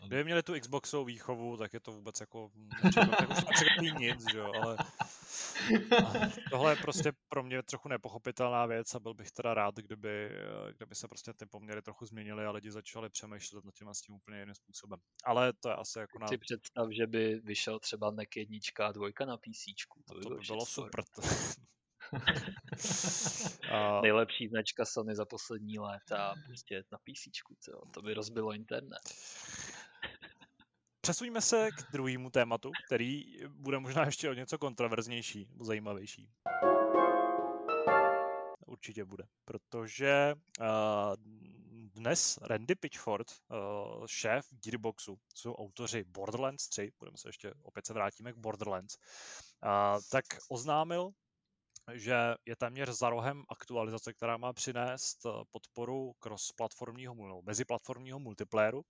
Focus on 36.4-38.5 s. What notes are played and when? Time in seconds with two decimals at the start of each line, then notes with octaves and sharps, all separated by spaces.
36.46 F5 F#5
36.62 E4 F#4 G#4 C#5
36.94 E4 F4 G#4 C5 F5 C#6
37.38 G#4
37.68 A#4 D#5 E6
37.87 G4 C#5 D#5 F5 A5 D6